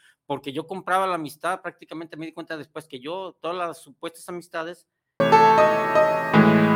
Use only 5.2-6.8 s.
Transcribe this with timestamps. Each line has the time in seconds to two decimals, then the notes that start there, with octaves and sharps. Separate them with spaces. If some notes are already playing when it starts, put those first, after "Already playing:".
Already playing: C3 E3 A3 C#5
5.32 A4
5.58 D#5
5.95 D#5
6.33 A2 E3 G#3